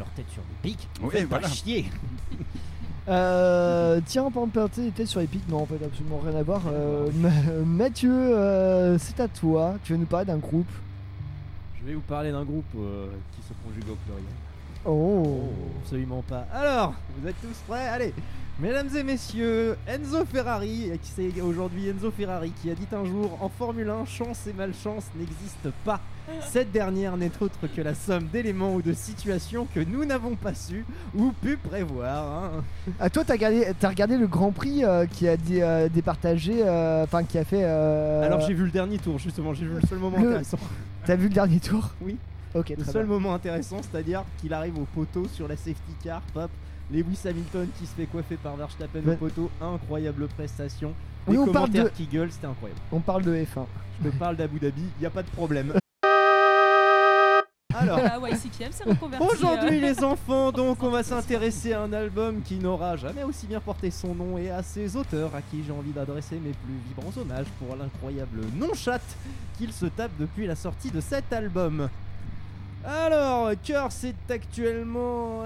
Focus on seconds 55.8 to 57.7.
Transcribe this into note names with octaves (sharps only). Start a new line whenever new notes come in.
G4 D#5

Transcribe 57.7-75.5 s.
Alors, Ah ouais, YCKM s'est reconverti. Aujourd'hui euh, les enfants, donc on va s'intéresser à un album qui n'aura jamais aussi bien porté son nom et à ses auteurs à qui j'ai envie d'adresser mes plus vibrants hommages pour l'incroyable non-chatte qu'ils se tapent depuis la sortie de cet album. Alors, Curse est actuellement